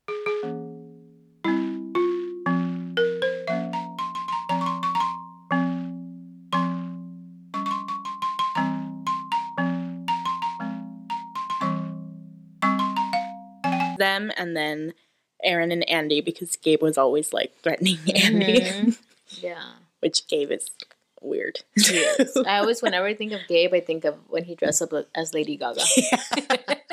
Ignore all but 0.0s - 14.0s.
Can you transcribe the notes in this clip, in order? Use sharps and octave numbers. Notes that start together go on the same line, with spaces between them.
G#4
G#4
E3 A#3 C#4
G3 C4 E4
F4
F3 C4
A#4
C5
F3 A#3 C#4 E5
A#5
C6
C6
C6
A#5
F3 C4 A#5
C#6
C6
C#6
A#5
C6
F3 C4
F3 C4 C6
G3 C#4 C#6
C#6
C6
C#6
C6
C6
C6
E3 G3 C4 A#5
C6
A#5
F3 C4
A#5
C6
A#5
F3 G#3 C4
A#5
C6
C6
E3 G3 C4 C#6
G3 C4 C#6
C6
A#5
F5
F3 C4 G#5
G5
G#5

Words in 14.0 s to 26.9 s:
them and then Erin and Andy because Gabe was always like threatening Andy, Mhm. yeah. which Gabe is weird. I always, whenever I think of Gabe, I think of when he dressed up as Lady Gaga.